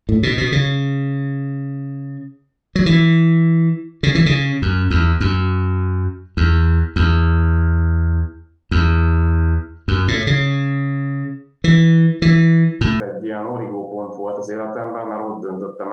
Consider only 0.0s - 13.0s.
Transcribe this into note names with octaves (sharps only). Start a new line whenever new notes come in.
A2
B2
B2
C#3
F#3
E3
C#3
E3
C#3
F#2
E2
F#2
E2
E2
E2
F#2
A2
C#3
E3
E3
A2